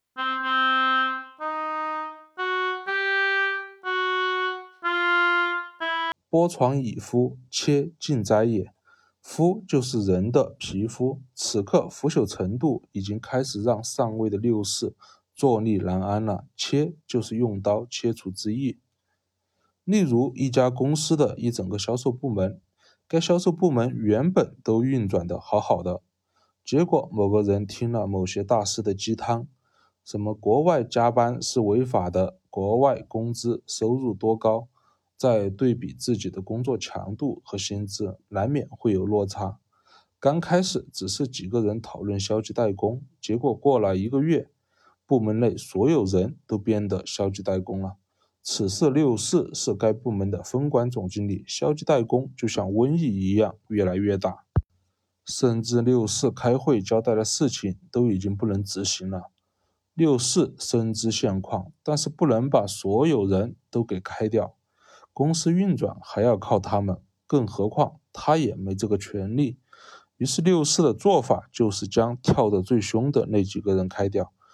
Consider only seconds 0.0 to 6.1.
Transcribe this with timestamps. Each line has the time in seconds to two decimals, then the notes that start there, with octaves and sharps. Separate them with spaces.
0.18 C4
0.43 C4
1.41 D#4
2.39 F#4
2.88 G4
3.85 F#4
4.85 F4
5.82 E4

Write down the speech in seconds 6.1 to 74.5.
剥床以夫，切尽哉也。夫就是人的皮肤，此刻腐朽程度已经开始让上位的六四。坐立难安了，切就是用刀切除之意。例如一家公司的一整个销售部门，该销售部门原本都运转的好好的，结果某个人听了某些大师的鸡汤，什么国外加班是违法的，国外工资收入多高，再对比自己的工作强度和薪资，难免会有落差。刚开始只是几个人讨论消极怠工，结果过了一个月。部门内所有人都变得消极怠工了。此次六四是该部门的分管总经理，消极怠工就像瘟疫一样越来越大，甚至六四开会交代的事情都已经不能执行了。六四深知现况，但是不能把所有人都给开掉，公司运转还要靠他们，更何况他也没这个权利。于是六四的做法就是将跳得最凶的那几个人开掉。